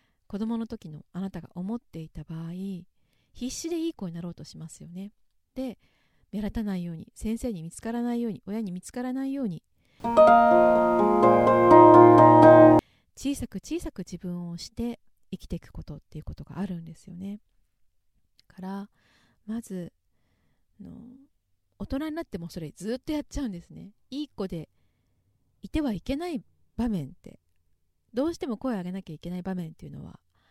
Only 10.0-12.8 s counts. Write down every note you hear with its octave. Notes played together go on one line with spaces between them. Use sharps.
A#3
D#5
A#3 F5
F3
A#3
G#3
A#2 C5
A#2 C5
A#2 D#4
A#2 F4
A#2 D#4
D#3 D#4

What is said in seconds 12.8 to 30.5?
小さく小さく自分をして生きていくことっていうことがあるんですよね。からまずの大人になってもそれずっとやっちゃうんですね。いい子でいてはいけない場面ってどうしても声を上げなきゃいけない場面っていうのは